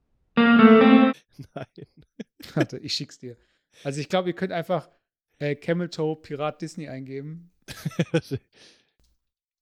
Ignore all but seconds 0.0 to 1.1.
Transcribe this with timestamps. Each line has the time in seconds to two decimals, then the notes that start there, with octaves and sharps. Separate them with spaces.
0.37 A#3
0.59 A3
0.81 C4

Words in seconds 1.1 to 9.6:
Nein. Warte, ich schick's dir. Also ich glaube, ihr könnt einfach äh, Camel Toe Pirat Disney eingeben.